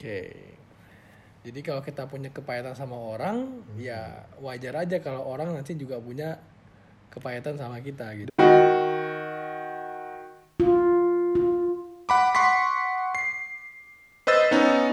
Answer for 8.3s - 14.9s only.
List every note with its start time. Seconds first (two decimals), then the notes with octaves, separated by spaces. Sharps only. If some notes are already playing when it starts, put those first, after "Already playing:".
8.39 D#3 F#4
10.60 F4
11.35 F4
12.09 F#5 B5 D6
12.35 F#5 C6 C#6 B6
13.15 C7
14.27 B4 C5 D#5 E6 A6
14.51 B3 C#4 D#4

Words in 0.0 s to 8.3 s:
Oke. Jadi kalau kita punya kepahitan sama orang, ya wajar aja kalau orang nanti juga punya kepahitan sama kita gitu.